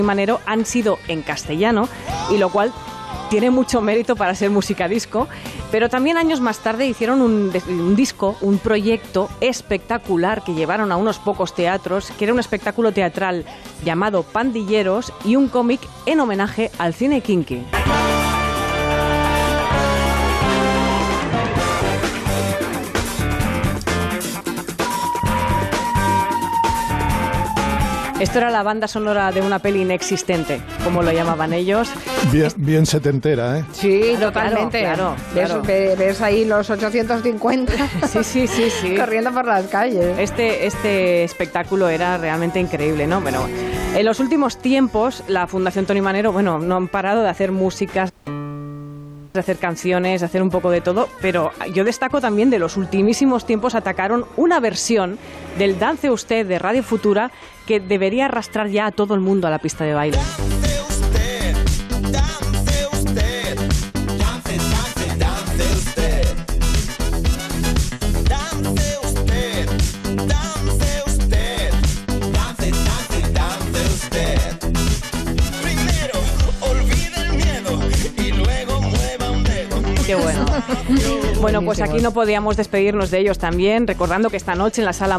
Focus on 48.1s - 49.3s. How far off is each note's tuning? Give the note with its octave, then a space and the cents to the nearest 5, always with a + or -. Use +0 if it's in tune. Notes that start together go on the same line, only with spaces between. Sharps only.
D3 -20